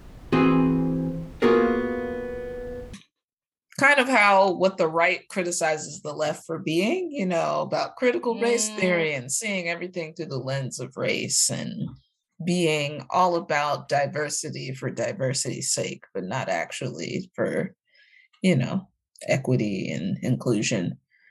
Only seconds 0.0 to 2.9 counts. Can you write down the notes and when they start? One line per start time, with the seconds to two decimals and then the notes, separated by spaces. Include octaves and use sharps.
0.32 E3 C4 F#4 G#4 C5
1.42 A#3 B3 F4 F#4 G#4 A#4